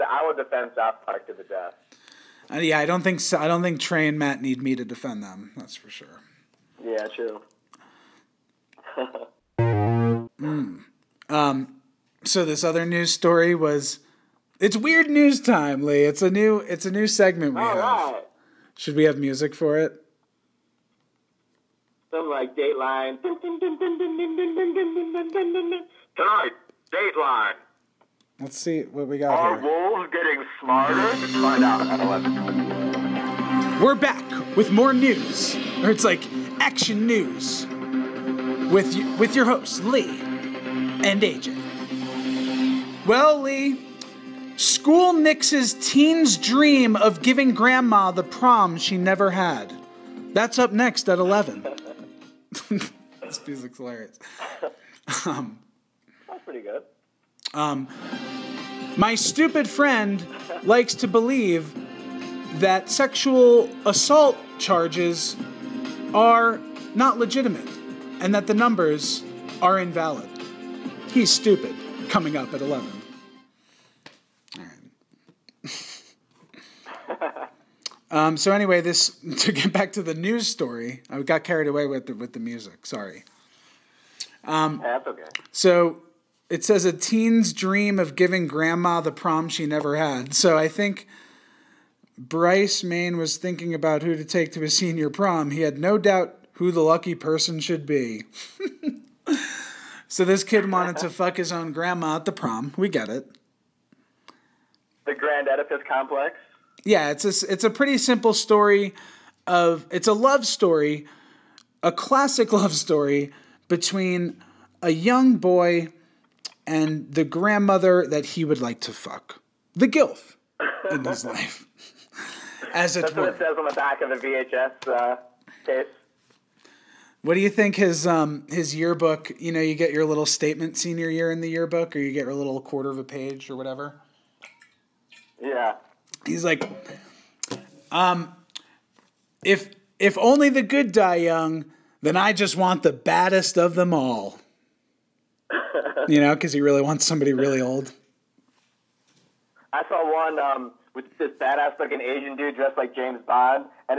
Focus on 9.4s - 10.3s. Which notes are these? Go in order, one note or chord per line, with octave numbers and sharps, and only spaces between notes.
A#2
G#2
A#2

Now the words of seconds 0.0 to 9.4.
I will defend South Park to the death. Uh, yeah, I don't think so. I don't think Trey and Matt need me to defend them. That's for sure. Yeah, true.